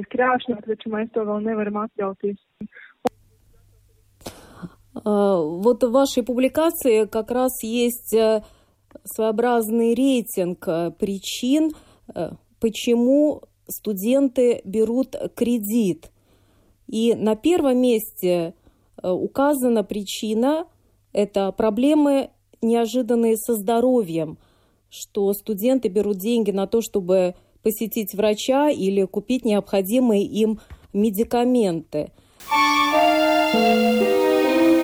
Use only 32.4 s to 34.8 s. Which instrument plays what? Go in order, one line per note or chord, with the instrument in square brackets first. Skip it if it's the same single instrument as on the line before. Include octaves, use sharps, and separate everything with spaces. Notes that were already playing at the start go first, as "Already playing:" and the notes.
[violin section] D4 C#6 D6 [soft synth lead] A5
[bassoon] D#4 [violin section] F5
[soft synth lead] A3 [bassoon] B3
[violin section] D#4 [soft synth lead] G4
[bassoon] C4 [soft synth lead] E4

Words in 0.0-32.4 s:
Atļauties. Вот в вашей публикации как раз есть э, своеобразный рейтинг э, причин, э, почему студенты берут кредит. И на первом месте указана причина– это проблемы неожиданные со здоровьем, что студенты берут деньги на то, чтобы посетить врача или купить необходимые им медикаменты–